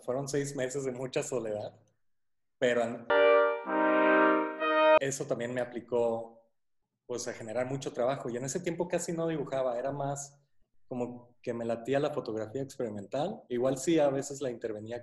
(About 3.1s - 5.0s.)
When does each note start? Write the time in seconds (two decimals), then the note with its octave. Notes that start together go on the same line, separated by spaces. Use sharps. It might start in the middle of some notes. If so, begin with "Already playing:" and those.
Already playing: D4 G4 A#4 D5
3.64 G3 C4 D#4 G4 A#4
4.60 D#4 A#4 D#5